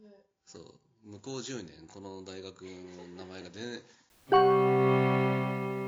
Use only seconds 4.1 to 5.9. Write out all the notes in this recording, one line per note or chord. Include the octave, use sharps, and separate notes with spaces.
C3 G3 G4 F#5 C#6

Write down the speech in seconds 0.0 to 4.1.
そう、向こう10年この大学の名前が出、